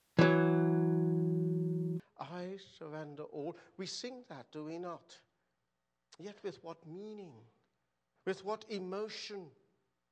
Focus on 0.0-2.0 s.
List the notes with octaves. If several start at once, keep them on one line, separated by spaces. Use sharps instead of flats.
E3 F#3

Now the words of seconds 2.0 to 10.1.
I surrender all. We sing that, do we not? Yet with what meaning? With what emotion?